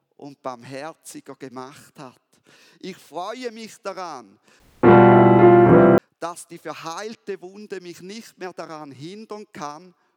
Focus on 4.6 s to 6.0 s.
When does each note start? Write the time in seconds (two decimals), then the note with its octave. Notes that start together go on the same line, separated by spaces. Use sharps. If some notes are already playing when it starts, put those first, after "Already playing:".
4.83 B2 G3 F4
5.11 E4
5.39 F4
5.66 C3 E3 G3 F4